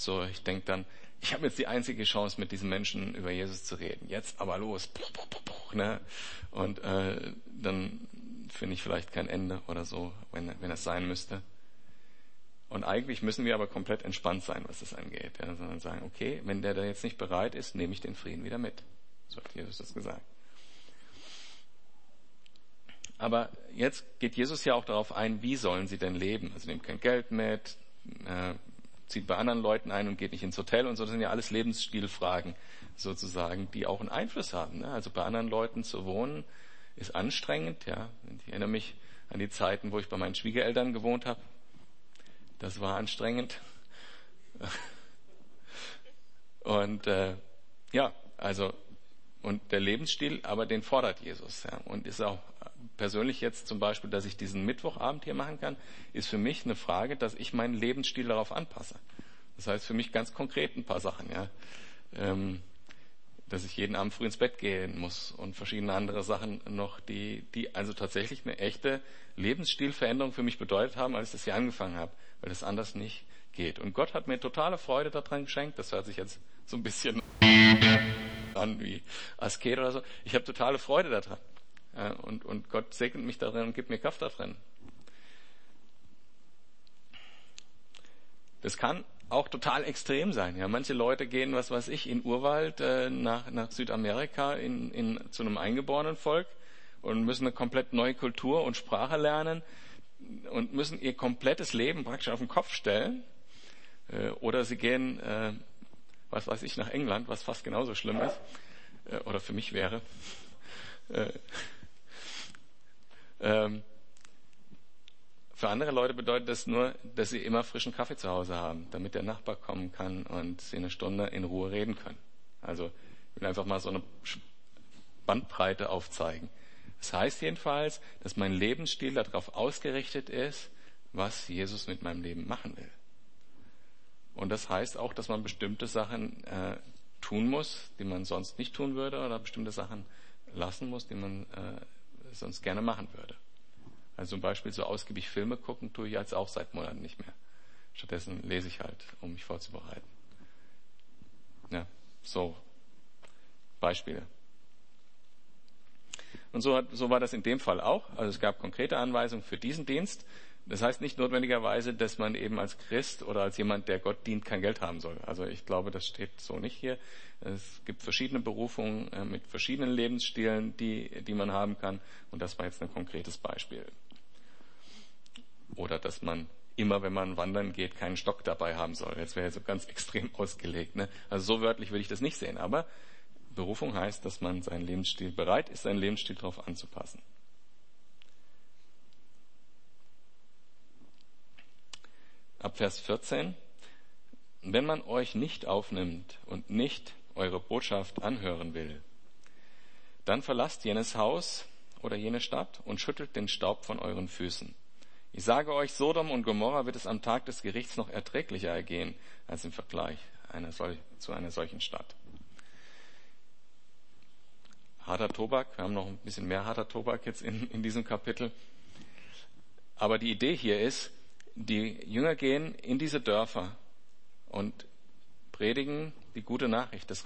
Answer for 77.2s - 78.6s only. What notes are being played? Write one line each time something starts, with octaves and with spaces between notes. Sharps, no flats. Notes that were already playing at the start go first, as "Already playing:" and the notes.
A2
A2